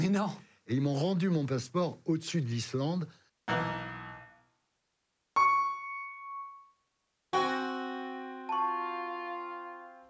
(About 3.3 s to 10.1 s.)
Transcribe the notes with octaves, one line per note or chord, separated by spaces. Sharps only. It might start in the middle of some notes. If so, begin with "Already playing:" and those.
B1 E3 A#3 B3
C#6
C4 F#4 G5 G#5
F4 A5 C#6